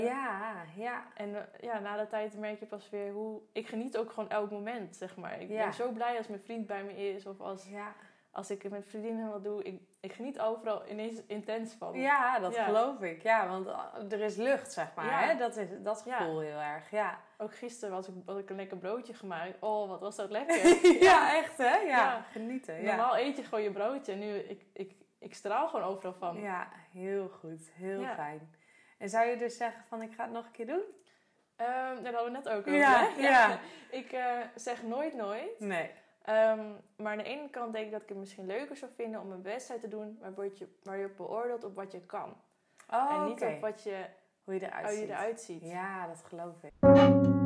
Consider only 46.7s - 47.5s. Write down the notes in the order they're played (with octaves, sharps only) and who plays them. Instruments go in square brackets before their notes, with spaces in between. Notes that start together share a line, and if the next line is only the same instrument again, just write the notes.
[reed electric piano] A2 F#3 C4 [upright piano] C#4